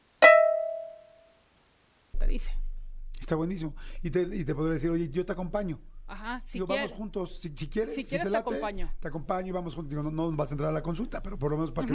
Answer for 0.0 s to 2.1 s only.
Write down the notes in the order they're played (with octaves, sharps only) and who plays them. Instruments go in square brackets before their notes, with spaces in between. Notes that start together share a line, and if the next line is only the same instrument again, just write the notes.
[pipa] D#5 E5